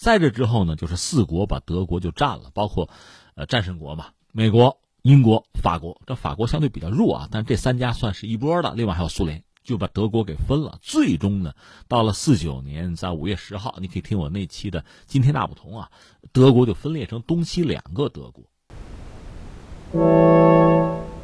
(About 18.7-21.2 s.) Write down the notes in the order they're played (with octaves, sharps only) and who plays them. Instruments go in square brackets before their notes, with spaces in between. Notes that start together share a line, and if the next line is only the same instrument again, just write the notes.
[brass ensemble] E3 G3 A3 A4 C#5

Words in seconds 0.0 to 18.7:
在这之后呢，就是四国把德国就占了，包括，呃，战胜国嘛，美国、英国、法国。这法国相对比较弱啊，但这三家算是一波的。另外还有苏联，就把德国给分了。最终呢，到了四九年，在五月十号，你可以听我那期的《今天大不同》啊，德国就分裂成东西两个德国，